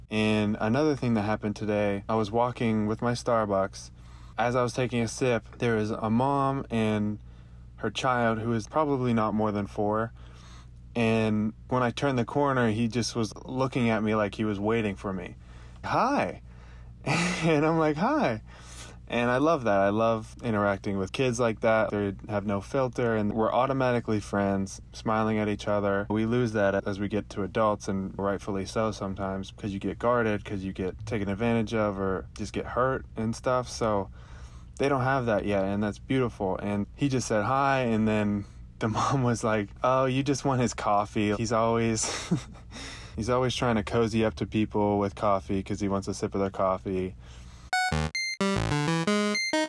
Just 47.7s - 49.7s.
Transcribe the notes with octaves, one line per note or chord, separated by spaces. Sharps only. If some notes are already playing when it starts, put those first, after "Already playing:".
F#5
D#2
C7
G3
A1
D3
E3
G#3
C7
D#4